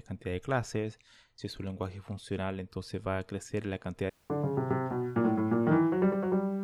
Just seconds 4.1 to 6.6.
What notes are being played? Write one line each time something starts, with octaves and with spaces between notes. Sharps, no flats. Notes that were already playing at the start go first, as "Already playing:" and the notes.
D3
C#3
C3
C3
B2
A#2
A2
A2
A#2
D#3
E3
F#3
G3
G3
F#3
G3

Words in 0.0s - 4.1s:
cantidades de clases, si es un lenguaje funcional entonces va a crecer la cantidad